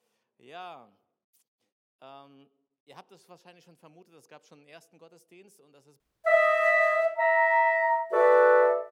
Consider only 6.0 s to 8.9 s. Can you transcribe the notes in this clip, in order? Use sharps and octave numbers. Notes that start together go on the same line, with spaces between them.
D#5 E5
E5 A#5
F#4 A4 B4 D5 E5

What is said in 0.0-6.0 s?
Ja, ähm, Ihr habt es wahrscheinlich schon vermutet, es gab schon einen ersten Gottesdienst und das ist